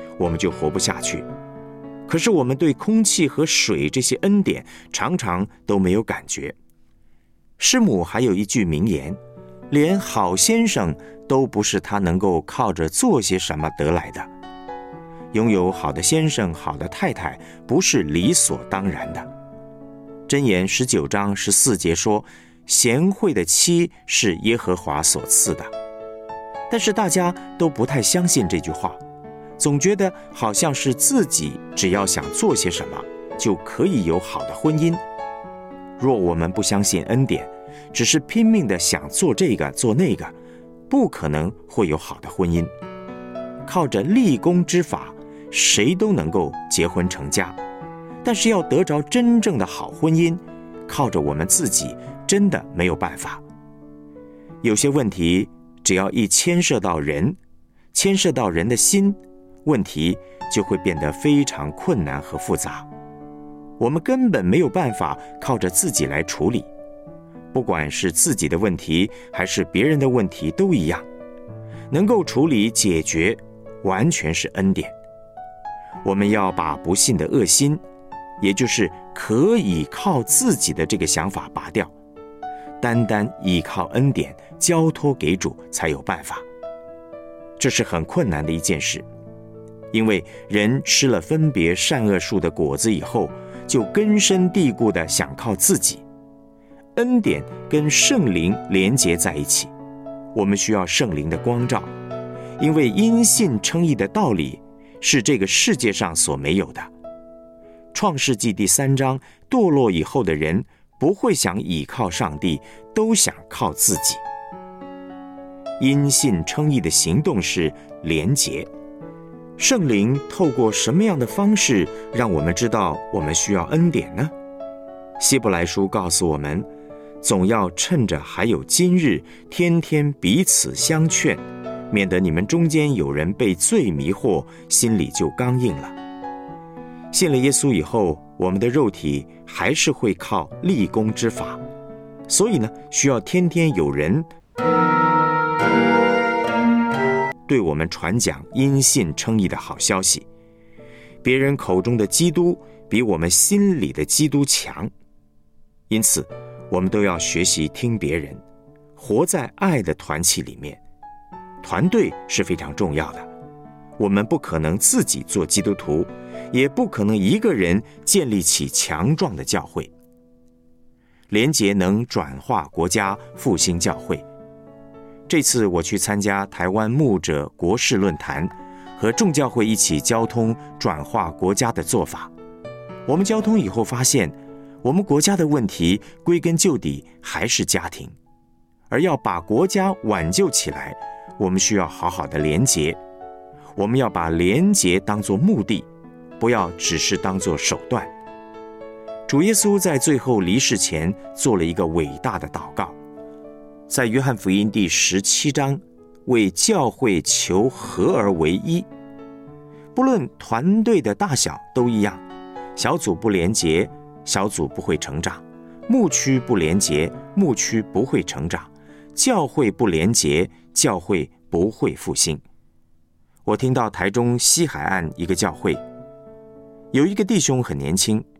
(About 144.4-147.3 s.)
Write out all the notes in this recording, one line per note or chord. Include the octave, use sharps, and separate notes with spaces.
D#3 F3 B3 A#4 E6
E3 G3 A#3 F5 F#6
A#3 D5 A#5
C#3 G4 E5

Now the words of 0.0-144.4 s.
我们就活不下去。可是我们对空气和水这些恩典常常都没有感觉。师母还有一句名言：“连好先生都不是他能够靠着做些什么得来的。拥有好的先生、好的太太不是理所当然的。”箴言十九章十四节说：“贤惠的妻是耶和华所赐的。”但是大家都不太相信这句话。总觉得好像是自己只要想做些什么，就可以有好的婚姻。若我们不相信恩典，只是拼命的想做这个做那个，不可能会有好的婚姻。靠着立功之法，谁都能够结婚成家，但是要得着真正的好婚姻，靠着我们自己真的没有办法。有些问题，只要一牵涉到人，牵涉到人的心。问题就会变得非常困难和复杂，我们根本没有办法靠着自己来处理，不管是自己的问题还是别人的问题都一样，能够处理解决，完全是恩典。我们要把不幸的恶心，也就是可以靠自己的这个想法拔掉，单单依靠恩典交托给主才有办法。这是很困难的一件事。因为人吃了分别善恶树的果子以后，就根深蒂固的想靠自己。恩典跟圣灵连结在一起，我们需要圣灵的光照，因为因信称义的道理是这个世界上所没有的。创世纪第三章，堕落以后的人不会想倚靠上帝，都想靠自己。因信称义的行动是连结。圣灵透过什么样的方式让我们知道我们需要恩典呢？希伯来书告诉我们，总要趁着还有今日，天天彼此相劝，免得你们中间有人被罪迷惑，心里就刚硬了。信了耶稣以后，我们的肉体还是会靠立功之法，所以呢，需要天天有人